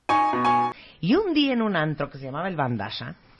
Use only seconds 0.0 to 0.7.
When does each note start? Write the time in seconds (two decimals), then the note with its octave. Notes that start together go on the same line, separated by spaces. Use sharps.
0.09 D#4 G#5 C#6
0.33 B2
0.45 G#5 C#6